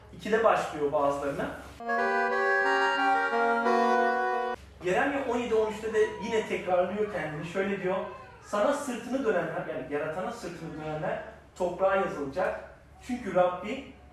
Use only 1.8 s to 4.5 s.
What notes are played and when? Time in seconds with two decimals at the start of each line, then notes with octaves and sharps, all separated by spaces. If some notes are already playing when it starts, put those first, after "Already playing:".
Already playing: A#3
1.88 C#5
1.98 G4 B4
2.31 G4 C#5
2.65 C#4 A#5
2.81 A#5
2.98 C#4 G5
3.14 A#4
3.32 A#3 A#4
3.65 F#4 B4
3.98 F#4
4.32 A#3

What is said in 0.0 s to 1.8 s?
2'de başlıyor bazılarına.